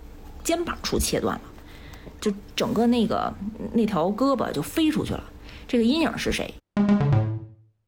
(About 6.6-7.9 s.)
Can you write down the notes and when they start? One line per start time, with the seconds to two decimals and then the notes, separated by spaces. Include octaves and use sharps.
6.77 G#3
6.89 G#3
7.00 D3
7.12 A2